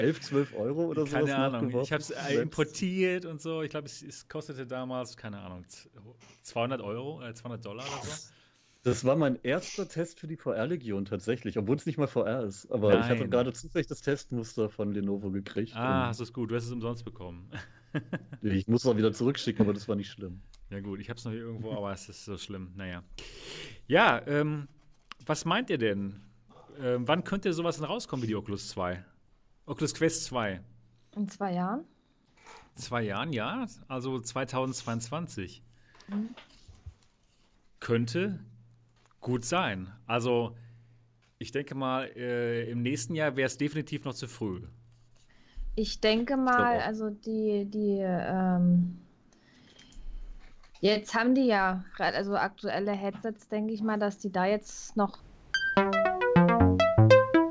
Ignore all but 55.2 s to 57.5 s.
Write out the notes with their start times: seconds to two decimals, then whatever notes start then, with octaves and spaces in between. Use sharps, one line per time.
55.54 G6
55.77 G3
55.93 E5
56.05 F#4
56.21 B4
56.36 F3
56.49 A#3
56.60 F#2
56.80 E5
56.98 A2
57.10 C5
57.34 E4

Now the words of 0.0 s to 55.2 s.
11, 12 Euro oder so? Keine Ahnung. Ich habe es äh, importiert und so. Ich glaube, es, es, kostete damals, keine Ahnung, 200 Euro, äh, 200 Dollar oder so. Das war mein erster Test für die VR-Legion tatsächlich, obwohl es nicht mal VR ist. Aber Nein. ich hatte gerade zufällig das Testmuster von Lenovo gekriegt. Ah, du es gut. Du hast es umsonst bekommen. ich muss es auch wieder zurückschicken, aber das war nicht schlimm. Ja gut, ich habe es noch hier irgendwo, aber es ist so schlimm. Naja. Ja, ähm, was meint ihr denn? Ähm, wann könnte sowas denn rauskommen wie die Oculus 2? Oculus Quest 2? In zwei Jahren? Zwei Jahren, ja. Also 2022. Mhm. Könnte gut sein. Also ich denke mal, äh, im nächsten Jahr wäre es definitiv noch zu früh. Ich denke mal, ich also die, die ähm Jetzt haben die ja, also aktuelle Headsets, denke ich mal, dass die da jetzt noch